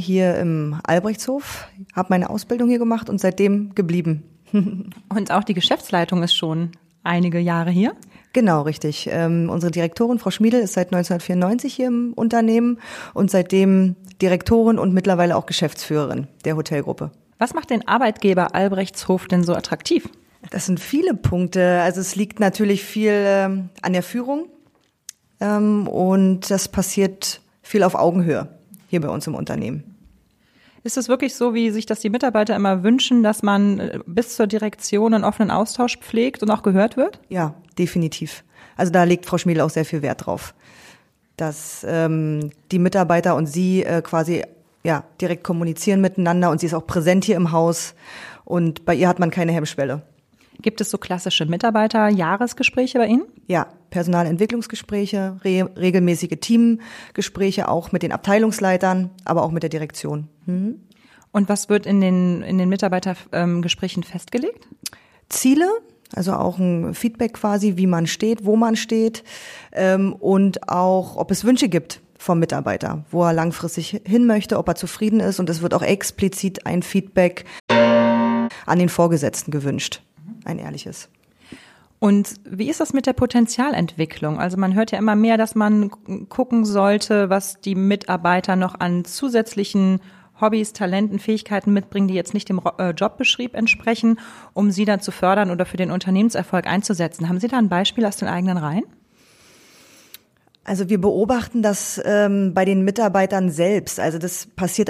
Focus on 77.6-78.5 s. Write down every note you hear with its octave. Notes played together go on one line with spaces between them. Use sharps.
A#2 G3 A#3 C5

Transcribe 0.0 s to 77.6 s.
hier im Albrechtshof, habe meine Ausbildung hier gemacht und seitdem geblieben. Und auch die Geschäftsleitung ist schon einige Jahre hier? Genau, richtig. Ähm, unsere Direktorin, Frau Schmiedel, ist seit 1994 hier im Unternehmen und seitdem Direktorin und mittlerweile auch Geschäftsführerin der Hotelgruppe. Was macht den Arbeitgeber Albrechtshof denn so attraktiv? Das sind viele Punkte. Also es liegt natürlich viel ähm, an der Führung ähm, und das passiert viel auf Augenhöhe hier bei uns im Unternehmen. Ist es wirklich so, wie sich das die Mitarbeiter immer wünschen, dass man äh, bis zur Direktion einen offenen Austausch pflegt und auch gehört wird? Ja, definitiv. Also da legt Frau Schmiedel auch sehr viel Wert drauf, dass ähm, die Mitarbeiter und sie äh, quasi ja direkt kommunizieren miteinander und sie ist auch präsent hier im Haus und bei ihr hat man keine Hemmschwelle. Gibt es so klassische Mitarbeiter-Jahresgespräche bei Ihnen? Ja, Personalentwicklungsgespräche, re regelmäßige Teamgespräche auch mit den Abteilungsleitern, aber auch mit der Direktion. Mhm. Und was wird in den, in den Mitarbeitergesprächen festgelegt? Ziele, also auch ein Feedback quasi, wie man steht, wo man steht ähm, und auch, ob es Wünsche gibt vom Mitarbeiter, wo er langfristig hin möchte, ob er zufrieden ist. Und es wird auch explizit ein Feedback